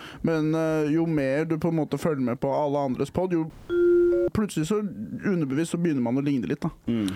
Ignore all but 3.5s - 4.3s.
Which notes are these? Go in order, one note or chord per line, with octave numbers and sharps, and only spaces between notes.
F4
C#5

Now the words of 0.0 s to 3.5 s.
men uh, jo mer du på en måte følger med på alle andres pod, jo